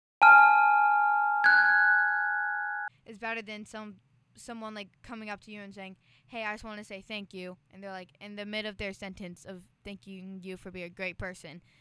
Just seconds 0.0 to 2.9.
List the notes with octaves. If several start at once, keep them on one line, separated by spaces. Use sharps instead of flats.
G#5 A5 F6
F#6 G#6